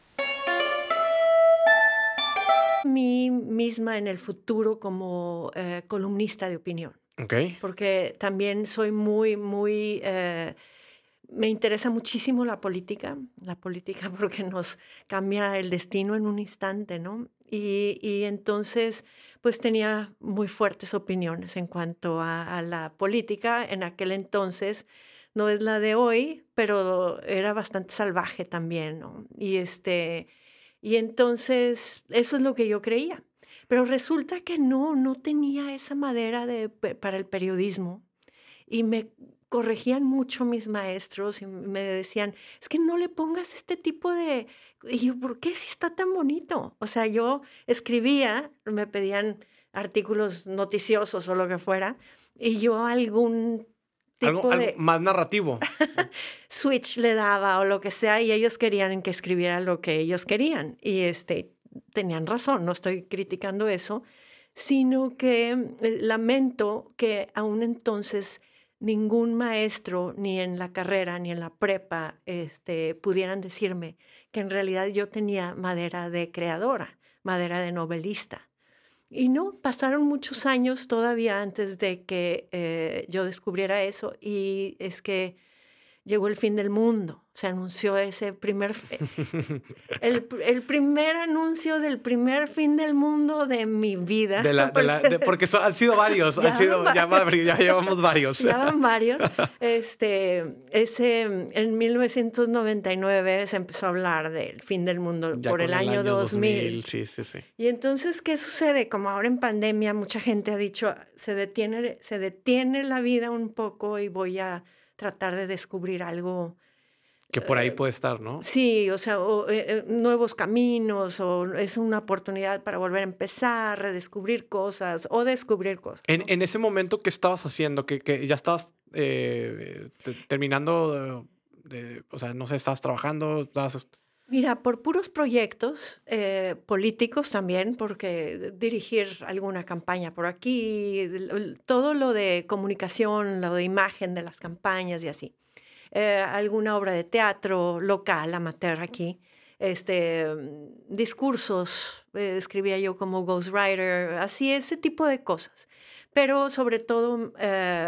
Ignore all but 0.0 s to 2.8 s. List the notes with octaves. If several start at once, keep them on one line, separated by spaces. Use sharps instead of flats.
C#5
F4
D5
E5
A5
D6
G5
E5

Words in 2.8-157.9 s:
mí misma en el futuro como eh, columnista de opinión. Okay. Porque también soy muy, muy... Eh, me interesa muchísimo la política, la política porque nos cambia el destino en un instante, ¿no? Y, y entonces, pues tenía muy fuertes opiniones en cuanto a, a, la política. En aquel entonces, no es la de hoy, pero era bastante salvaje también, ¿no? Y, este, y entonces, eso es lo que yo creía. Pero resulta que no, no tenía esa madera de, para el periodismo. Y me corregían mucho mis maestros y me decían, es que no le pongas este tipo de... Y yo, ¿por qué si está tan bonito? O sea, yo escribía, me pedían artículos noticiosos o lo que fuera, y yo algún tipo de... más narrativo. switch le daba o lo que sea, y ellos querían que escribiera lo que ellos querían. Y este, tenían razón, no estoy criticando eso, sino que eh, lamento que aún entonces ningún maestro, ni en la carrera, ni en la prepa, este, pudieran decirme que en realidad yo tenía madera de creadora, madera de novelista. Y no, pasaron muchos años todavía antes de que eh, yo descubriera eso y es que llegó el fin del mundo. Se anunció ese primer, el, el primer anuncio del primer fin del mundo de mi vida. porque, han sido varios, han sido, ya, ya, llevamos varios. Ya van varios. Este, ese, en 1999 se empezó a hablar del fin del mundo por el año, 2000. Sí, sí, sí. Y entonces, ¿qué sucede? Como ahora en pandemia mucha gente ha dicho, se detiene, se detiene la vida un poco y voy a tratar de descubrir algo. Que por ahí eh, puede estar, ¿no? Sí, o sea, o, eh, eh, nuevos caminos, o es una oportunidad para volver a empezar, redescubrir cosas o descubrir cosas. En, en ese momento, ¿qué estabas haciendo? ¿Que, que ya estabas terminando, de, o sea, no sé, estabas trabajando, estabas... Mira, por puros proyectos eh, políticos también, porque dirigir alguna campaña por aquí, todo lo de comunicación, lo de imagen de las campañas y así. Eh, alguna obra de teatro local, amateur aquí. Este, discursos, eh, escribía yo como ghostwriter, así, ese tipo de cosas. Pero sobre todo,